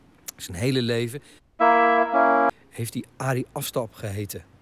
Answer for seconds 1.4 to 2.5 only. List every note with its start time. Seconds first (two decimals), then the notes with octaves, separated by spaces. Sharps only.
1.60 A#3 E4 E5
2.13 A#3 C#4 E4